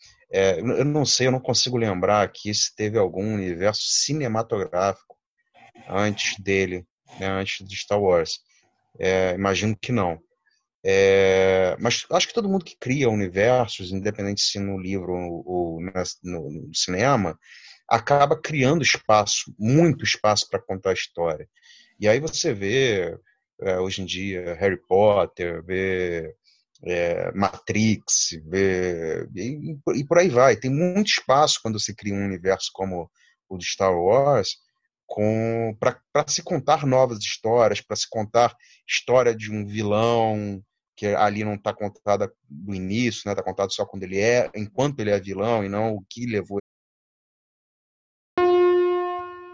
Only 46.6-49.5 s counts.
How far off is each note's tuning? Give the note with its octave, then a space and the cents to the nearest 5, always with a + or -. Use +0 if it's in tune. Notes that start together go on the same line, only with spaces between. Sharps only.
F4 +35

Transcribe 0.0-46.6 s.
É, eu não sei, eu não consigo lembrar aqui se teve algum universo cinematográfico antes dele, né, antes de Star Wars. É, imagino que não. É, mas acho que todo mundo que cria universos, independente se no livro ou, no, no, cinema, acaba criando espaço, muito espaço para contar a história. E aí você vê é, hoje em dia Harry Potter, vê é, Matrix, vê, e, e, por aí vai. Tem muito espaço quando se cria um universo como o de Star Wars para se contar novas histórias, para se contar história de um vilão que ali não está contada do início, está né? Tá contado só quando ele é, enquanto ele é vilão e não o que levou